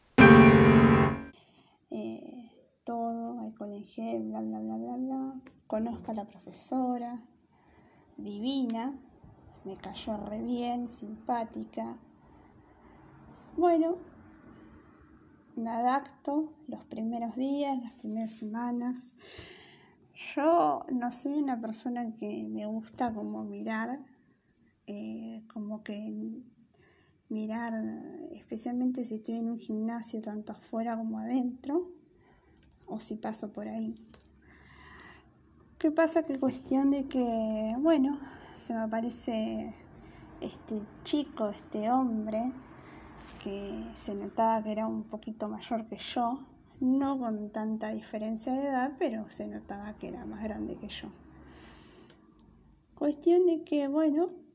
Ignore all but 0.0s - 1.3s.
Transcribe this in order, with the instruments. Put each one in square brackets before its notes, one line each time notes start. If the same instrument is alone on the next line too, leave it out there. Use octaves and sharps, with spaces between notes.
[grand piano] F#1 D#2 A3 G4 G6 D7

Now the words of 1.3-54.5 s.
eh, todo, alcohol en gel, bla, bla, bla, bla, bla. Conozco a la profesora, divina, me cayó re bien, simpática. Bueno, me adapto los primeros días, las primeras semanas. Yo no soy una persona que me gusta como mirar, eh, como que mirar, especialmente si estoy en un gimnasio, tanto afuera como adentro, o si paso por ahí. ¿Qué pasa? Que cuestión de que, bueno, se me aparece este chico, este hombre, que se notaba que era un poquito mayor que yo, no con tanta diferencia de edad, pero se notaba que era más grande que yo. Cuestión de que, bueno,